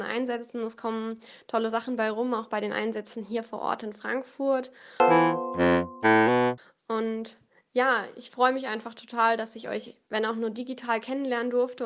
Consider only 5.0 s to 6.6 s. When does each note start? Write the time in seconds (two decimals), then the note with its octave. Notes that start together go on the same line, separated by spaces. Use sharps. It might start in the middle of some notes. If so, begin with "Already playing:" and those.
Already playing: B3 F4 A4 C5
5.10 E3
5.57 F2
6.04 A2
6.28 B2